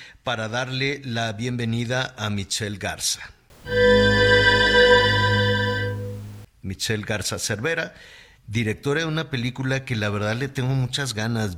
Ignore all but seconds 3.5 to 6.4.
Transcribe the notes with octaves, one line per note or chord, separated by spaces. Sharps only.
G#1 G#2 B4 B5 G6 A6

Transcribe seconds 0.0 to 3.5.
para darle la bienvenida a Michelle Garza.